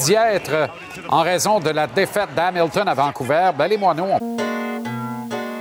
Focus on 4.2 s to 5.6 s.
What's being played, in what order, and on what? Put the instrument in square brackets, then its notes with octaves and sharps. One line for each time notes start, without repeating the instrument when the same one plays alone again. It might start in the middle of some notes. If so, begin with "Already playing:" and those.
Already playing: [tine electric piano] A#3
[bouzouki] G#3 D4 F#4
B2
G#3 D4 F#4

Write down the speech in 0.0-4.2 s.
d'y être en raison de la défaite d'Hamilton à Vancouver, ben, les Moineaux ont